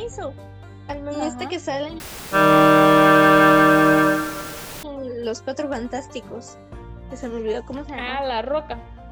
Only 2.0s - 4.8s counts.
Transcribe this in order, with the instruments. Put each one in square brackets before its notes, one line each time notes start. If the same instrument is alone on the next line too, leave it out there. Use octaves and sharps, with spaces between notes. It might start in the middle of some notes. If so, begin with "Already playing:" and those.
[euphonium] D#3 [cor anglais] G3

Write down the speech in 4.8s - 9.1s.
en Los Cuatro Fantásticos. Que se me olvidó cómo se llama. Ah, la roca.